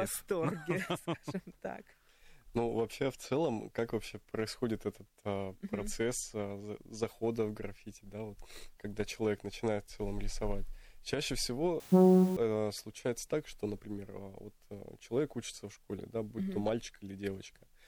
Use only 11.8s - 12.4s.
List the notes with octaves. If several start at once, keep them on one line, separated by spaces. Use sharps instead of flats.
F#3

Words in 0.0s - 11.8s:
восторге, скажем так. Ну, вообще, в целом, как вообще происходит этот а, процесс а, за- захода в граффити, да, вот, когда человек начинает в целом рисовать? Чаще всего